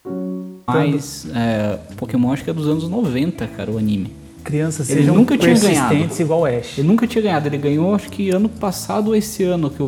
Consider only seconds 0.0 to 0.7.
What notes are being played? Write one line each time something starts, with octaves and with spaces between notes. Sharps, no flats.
F#3 C#4 F#4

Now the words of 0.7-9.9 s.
Mas é, Pokémon acho que é dos anos 90, cara, o anime. Crianças Ele sejam nunca tinha persistentes ganhado. igual o Ash. Ele nunca tinha ganhado, ele ganhou acho que ano passado ou esse ano que eu